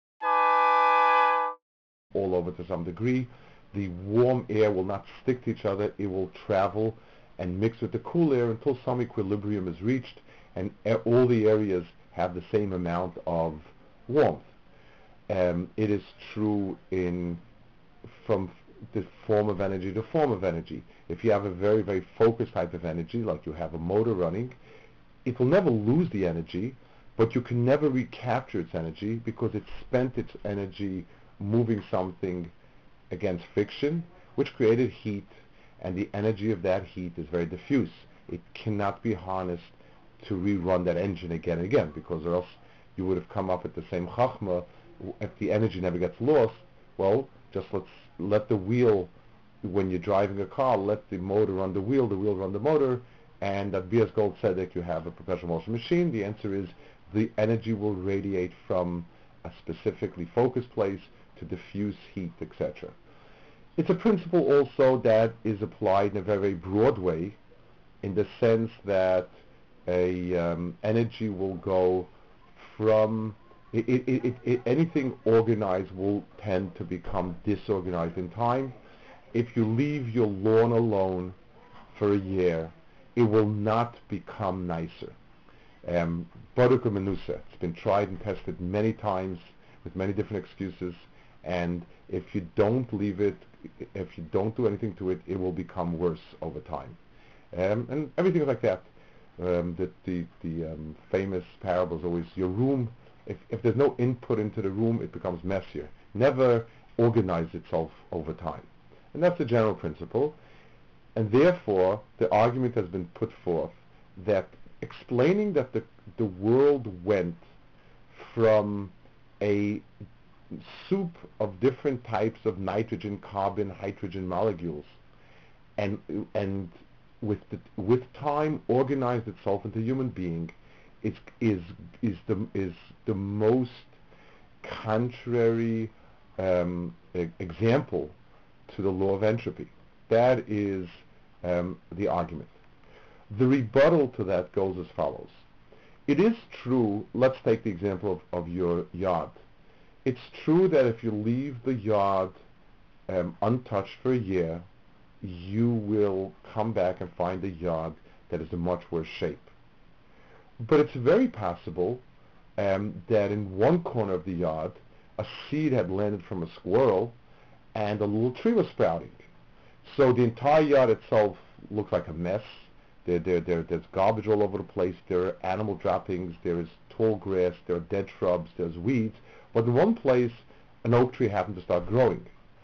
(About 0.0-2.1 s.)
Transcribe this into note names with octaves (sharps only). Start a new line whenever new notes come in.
D#4 B4 G#5 A5 D6